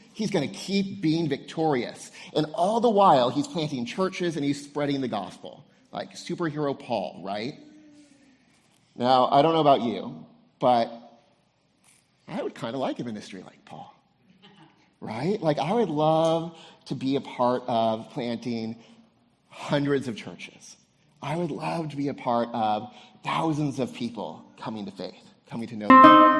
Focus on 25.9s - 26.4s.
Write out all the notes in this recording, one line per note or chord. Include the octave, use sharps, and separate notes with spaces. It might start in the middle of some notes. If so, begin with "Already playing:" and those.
Already playing: C4
D#4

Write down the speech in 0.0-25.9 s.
he's going to keep being victorious. And all the while he's planting churches and he's spreading the gospel. Like superhero Paul, right? Now, I don't know about you, but I would kind of like a ministry like Paul right? Like, I would love to be a part of planting hundreds of churches. I would love to be a part of thousands of people coming to faith, coming to know